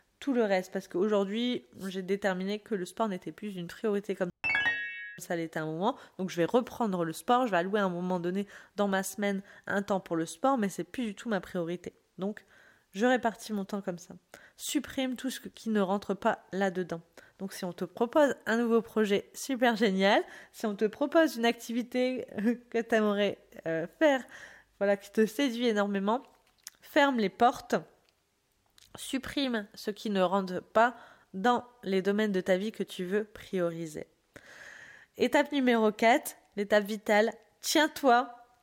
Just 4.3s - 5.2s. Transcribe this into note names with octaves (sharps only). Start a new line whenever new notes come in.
E7
C#7
G#6
F#7
A#6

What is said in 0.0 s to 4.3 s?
tout le reste parce qu'aujourd'hui, j'ai déterminé que le sport n'était plus une priorité comme